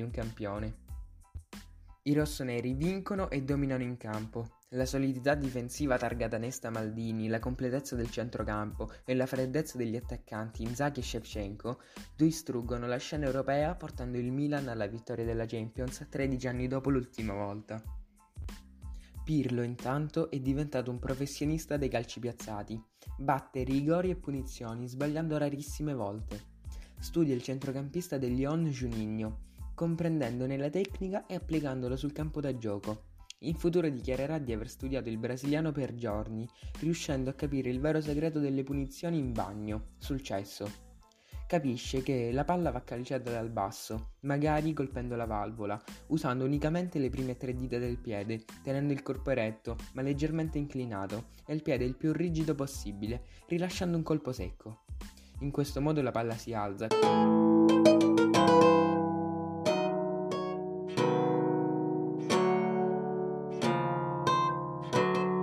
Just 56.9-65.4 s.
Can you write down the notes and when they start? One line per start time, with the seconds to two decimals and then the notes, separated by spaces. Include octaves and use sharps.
56.91 A4
57.02 A2 E3 G#4
57.69 C5
57.85 D#5
58.01 D5
58.17 A#4
58.34 G2 E3 C5
58.47 B4
58.61 C5
59.65 F#2 D#3 F#3 D#5
60.31 C#5
60.97 D2 C3 D#3 F#3 B4
62.30 D2 D3 F#3 C#5
63.62 D#2 C#3 F3
64.27 C5
64.93 F#2 D3 F#3 B4
65.15 C5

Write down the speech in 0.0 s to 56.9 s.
un campione. I rossoneri vincono e dominano in campo, la solidità difensiva targata Nesta Maldini, la completezza del centrocampo e la freddezza degli attaccanti Inzaghi e Shevchenko distruggono la scena europea portando il Milan alla vittoria della Champions 13 anni dopo l'ultima volta. Pirlo intanto è diventato un professionista dei calci piazzati, batte rigori e punizioni sbagliando rarissime volte. Studia il centrocampista del Lyon Juninho, comprendendone la tecnica e applicandolo sul campo da gioco. In futuro dichiarerà di aver studiato il brasiliano per giorni, riuscendo a capire il vero segreto delle punizioni in bagno, sul cesso. Capisce che la palla va calciata dal basso, magari colpendo la valvola, usando unicamente le prime tre dita del piede, tenendo il corpo eretto, ma leggermente inclinato, e il piede il più rigido possibile, rilasciando un colpo secco. In questo modo la palla si alza,